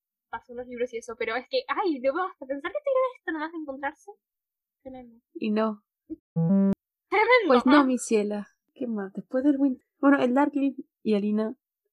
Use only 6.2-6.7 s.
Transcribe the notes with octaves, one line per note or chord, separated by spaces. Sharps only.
E3
G3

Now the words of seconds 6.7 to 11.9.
Tremendo. Pues no, ah. mi ciela. ¿Qué más? Después del Winter. Bueno, el Darkling y Alina.